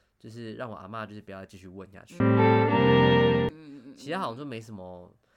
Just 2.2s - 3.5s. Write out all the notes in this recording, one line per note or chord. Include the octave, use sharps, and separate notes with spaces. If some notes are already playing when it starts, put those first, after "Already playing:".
Already playing: A2 G3 C4
A4
F2 C3 G3 A#3 D4 A#4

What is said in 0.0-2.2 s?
就是让我阿嬷就是不要继续问下去。